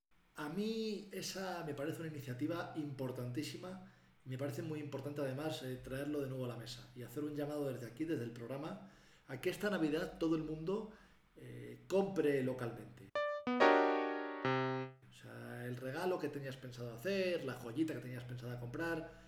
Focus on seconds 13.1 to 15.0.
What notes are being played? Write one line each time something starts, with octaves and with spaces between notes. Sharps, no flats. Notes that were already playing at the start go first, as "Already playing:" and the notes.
D5
B3
D4 F#4 G4 A#4 C#5 D#5
C3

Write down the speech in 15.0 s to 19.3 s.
O sea, el regalo que tenías pensado hacer, la joyita que tenías pensado comprar,